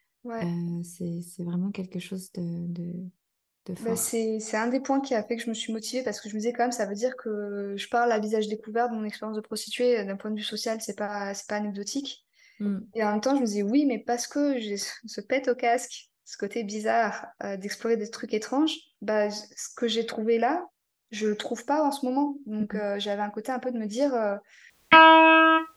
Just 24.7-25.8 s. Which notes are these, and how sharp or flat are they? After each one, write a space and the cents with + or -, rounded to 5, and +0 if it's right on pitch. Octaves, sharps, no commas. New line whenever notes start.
E4 -40